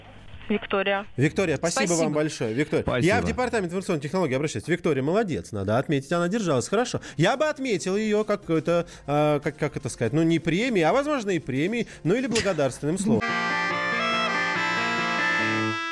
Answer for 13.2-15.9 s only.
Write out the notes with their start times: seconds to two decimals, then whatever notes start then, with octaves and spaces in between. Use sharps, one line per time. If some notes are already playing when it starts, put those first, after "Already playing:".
Already playing: A#3 G4
13.29 F3
13.50 D4
13.71 F3 D5
13.92 A#3
13.99 E5
14.13 F3
14.28 G4
14.35 D4
14.55 F3 E4
14.77 A#3
14.98 F3
15.18 D4
15.39 A2